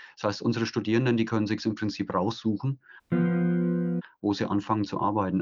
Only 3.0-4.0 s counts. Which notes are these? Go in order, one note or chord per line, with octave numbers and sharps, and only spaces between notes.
F3 B3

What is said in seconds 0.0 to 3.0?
Das heißt, unsere Studierenden, die können sich im Prinzip raussuchen,